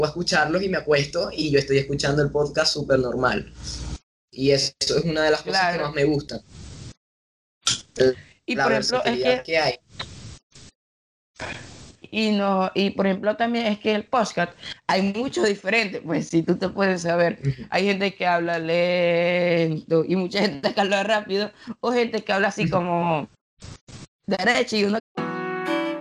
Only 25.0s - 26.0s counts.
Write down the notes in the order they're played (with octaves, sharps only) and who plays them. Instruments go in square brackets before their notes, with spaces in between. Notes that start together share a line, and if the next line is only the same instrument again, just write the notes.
[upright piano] E3 F#3 B3 [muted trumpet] F#4
[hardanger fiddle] D4 [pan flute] E4